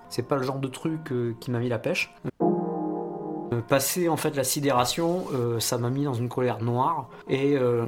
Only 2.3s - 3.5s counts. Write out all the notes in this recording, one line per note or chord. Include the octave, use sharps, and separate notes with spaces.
D#3 F3 G3 G#3 F4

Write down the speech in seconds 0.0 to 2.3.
C'est pas le genre de truc qui m'a mis la pêche.